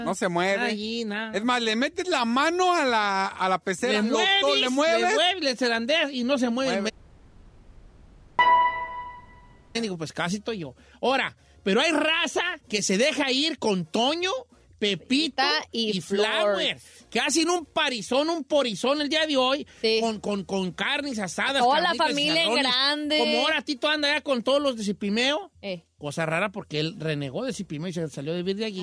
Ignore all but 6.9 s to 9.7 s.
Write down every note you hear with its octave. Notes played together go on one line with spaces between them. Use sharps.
B5